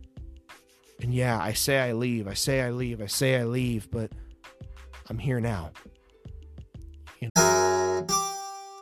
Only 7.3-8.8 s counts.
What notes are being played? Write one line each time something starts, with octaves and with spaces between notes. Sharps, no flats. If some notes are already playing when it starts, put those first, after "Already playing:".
F#2 G#4 A#4 E5 G#5
G4 D6